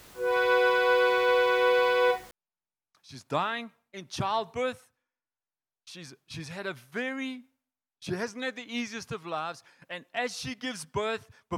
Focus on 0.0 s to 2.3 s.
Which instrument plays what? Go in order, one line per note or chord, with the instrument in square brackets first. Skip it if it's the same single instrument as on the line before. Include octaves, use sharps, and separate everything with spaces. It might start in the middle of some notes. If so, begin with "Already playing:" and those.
[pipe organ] F#4 B4